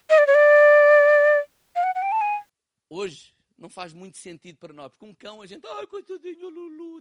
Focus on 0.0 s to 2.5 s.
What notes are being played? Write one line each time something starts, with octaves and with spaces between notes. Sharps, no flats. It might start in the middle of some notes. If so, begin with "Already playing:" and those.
D#5
D5
C#5
D5
F5
F#5
F#5
G5
A5
G#5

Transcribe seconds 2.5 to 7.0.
hoje não faz muito sentido para nós, porque um cão a gente, ai, coitadinho, Lulu,